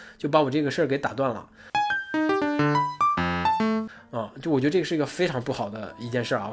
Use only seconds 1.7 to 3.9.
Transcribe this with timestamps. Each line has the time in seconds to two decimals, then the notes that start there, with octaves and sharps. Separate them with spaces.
1.75 G#5
1.90 G6
2.14 D#4
2.29 G4
2.42 D4
2.59 D3
2.75 B5
3.01 D6
3.17 F2
3.45 A5
3.60 A3